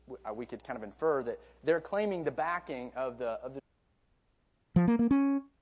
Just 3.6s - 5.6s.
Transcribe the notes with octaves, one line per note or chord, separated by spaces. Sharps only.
F3
A#3
A#3
C#4